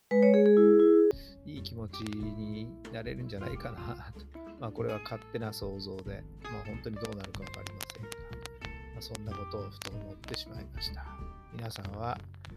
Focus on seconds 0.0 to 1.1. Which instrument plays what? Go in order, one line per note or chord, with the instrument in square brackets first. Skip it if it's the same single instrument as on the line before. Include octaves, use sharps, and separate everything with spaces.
[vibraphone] G#3 B4
C#5
G#3 G#4
G#4
E4
E4